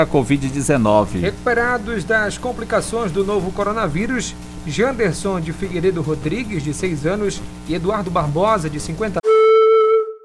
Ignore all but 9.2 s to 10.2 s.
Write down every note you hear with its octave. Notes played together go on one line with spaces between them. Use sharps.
A4